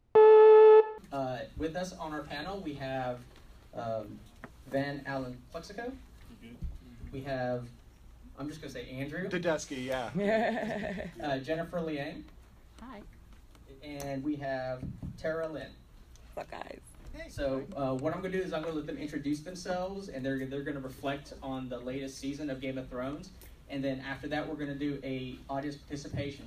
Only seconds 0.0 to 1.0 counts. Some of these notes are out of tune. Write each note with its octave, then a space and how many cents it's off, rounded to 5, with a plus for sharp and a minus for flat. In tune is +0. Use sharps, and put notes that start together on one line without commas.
A4 -25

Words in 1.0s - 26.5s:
Uh, with us on our panel, we have um, Van Allen Plexico. We have, I'm just going to say Andrew, Tedeschi, yeah. uh, Jennifer Liang, Hi. and we have Tara Lynn. What's up, guys? So uh, what I'm going to do is I'm going to let them introduce themselves, and they're they're going to reflect on the latest season of Game of Thrones, and then after that we're going to do a audience participation.